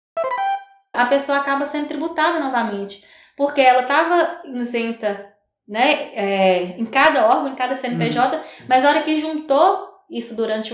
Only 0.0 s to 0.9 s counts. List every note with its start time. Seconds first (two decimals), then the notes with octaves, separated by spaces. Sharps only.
0.17 E5
0.24 C5
0.31 B5
0.38 G5